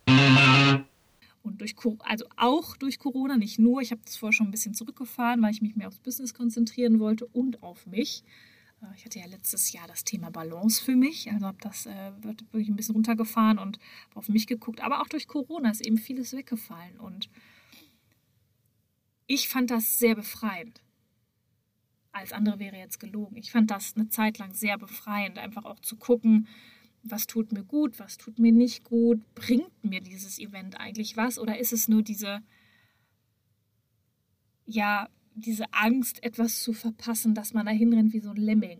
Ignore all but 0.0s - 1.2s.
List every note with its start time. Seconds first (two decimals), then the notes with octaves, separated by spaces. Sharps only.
0.08 C3
0.17 C#3
0.28 C3
0.36 C#3
0.45 C3
0.54 C#3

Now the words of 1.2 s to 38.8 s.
Und durch, also auch durch Corona, nicht nur. Ich habe das vorher schon ein bisschen zurückgefahren, weil ich mich mehr aufs Business konzentrieren wollte und auf mich. Äh, ich hatte ja letztes Jahr das Thema Balance für mich, also habe das äh, wirklich ein bisschen runtergefahren und auf mich geguckt. Aber auch durch Corona ist eben vieles weggefallen und ich fand das sehr befreiend. Alles andere wäre jetzt gelogen. Ich fand das eine Zeit lang sehr befreiend, einfach auch zu gucken, was tut mir gut, was tut mir nicht gut, bringt mir dieses Event eigentlich was oder ist es nur diese, ja, diese Angst, etwas zu verpassen, dass man da hinrennt wie so ein Lemming.